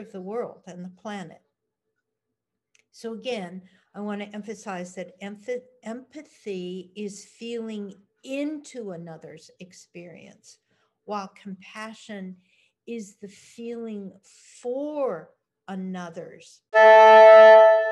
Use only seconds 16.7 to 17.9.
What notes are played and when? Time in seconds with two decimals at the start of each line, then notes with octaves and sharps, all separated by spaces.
16.75 A4 E5